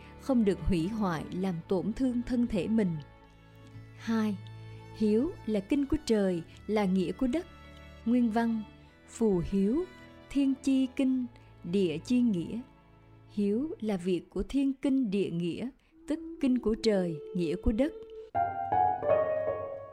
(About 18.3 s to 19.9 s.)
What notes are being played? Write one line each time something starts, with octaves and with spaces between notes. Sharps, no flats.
F5 G5
F#5 G#5
D5
C#5 D#5
C#5